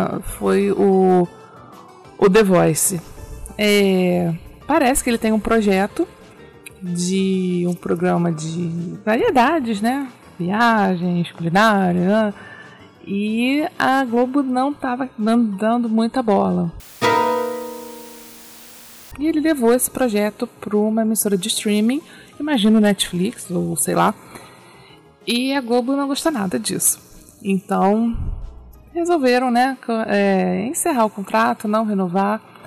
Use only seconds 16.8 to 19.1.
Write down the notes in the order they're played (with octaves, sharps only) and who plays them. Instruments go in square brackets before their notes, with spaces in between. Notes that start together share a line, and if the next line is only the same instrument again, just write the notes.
[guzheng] A#3 D#4 A#4 B4 E5